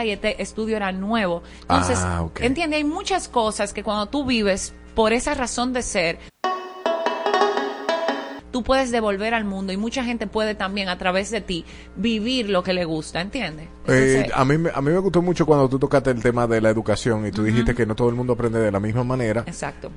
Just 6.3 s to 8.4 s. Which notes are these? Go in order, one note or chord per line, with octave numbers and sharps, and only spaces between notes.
F#4
E4
E4
G#4
F#4
G#4
C#4
E4
C#4